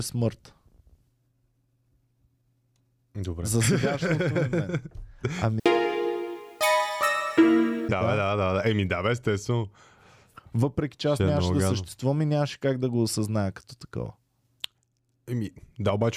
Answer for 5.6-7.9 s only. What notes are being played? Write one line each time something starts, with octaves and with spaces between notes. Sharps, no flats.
F4 G#4 A#4
D#5 G#5 B5 A6 A#6 C#7
D5 D#5 E6 A#6
A#3 E4